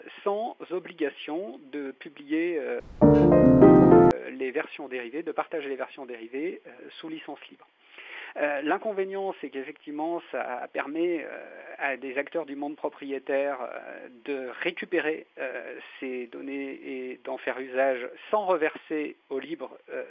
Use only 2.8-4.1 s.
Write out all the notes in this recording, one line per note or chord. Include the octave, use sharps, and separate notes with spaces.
D2 A#4 D5
F3
C5 D#5
C3
F3 D#4 G4
F3
F4 A4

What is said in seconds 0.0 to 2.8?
sans obligation de publier